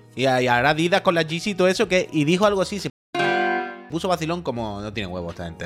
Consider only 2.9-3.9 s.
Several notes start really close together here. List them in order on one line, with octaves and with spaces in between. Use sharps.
F4 G3 B3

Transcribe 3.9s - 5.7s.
puso vacilón como no tiene huevos esta gente.